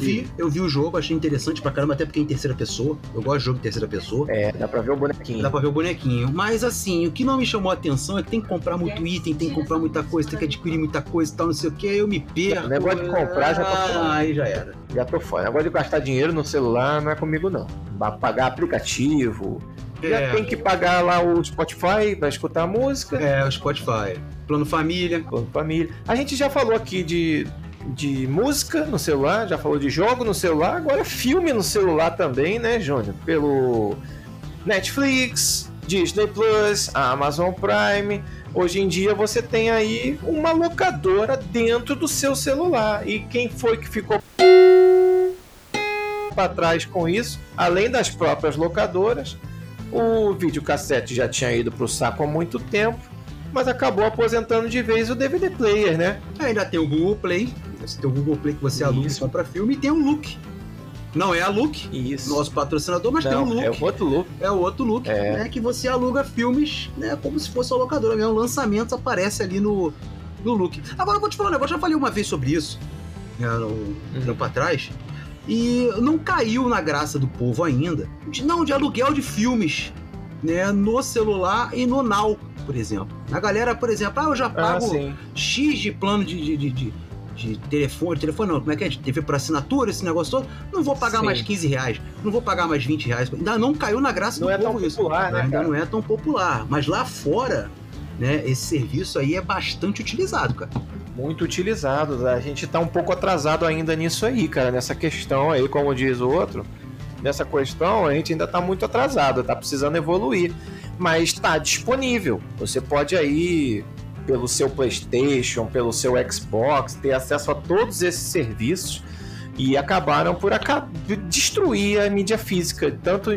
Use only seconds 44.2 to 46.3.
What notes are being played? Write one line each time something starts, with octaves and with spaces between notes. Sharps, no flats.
F#4 F5
G#4